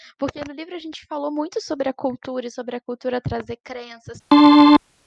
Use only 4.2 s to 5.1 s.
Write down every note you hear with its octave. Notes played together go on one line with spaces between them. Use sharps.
D4 A5 C6